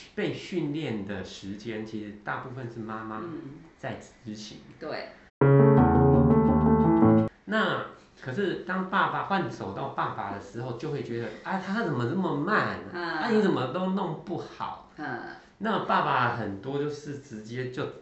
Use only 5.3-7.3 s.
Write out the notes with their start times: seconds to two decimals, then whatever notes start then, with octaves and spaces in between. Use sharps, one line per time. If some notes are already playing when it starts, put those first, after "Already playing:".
5.41 C#3
5.59 A3
5.77 E2
5.95 C#3
6.13 D#2
6.30 A3
6.48 D#2
6.66 A3
6.84 E3
7.02 A2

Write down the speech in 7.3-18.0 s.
那可是当爸爸换手到爸爸的时候，就会觉得啊，他怎么这么慢？啊，啊你怎么都弄不好？嗯，那爸爸很多就是直接就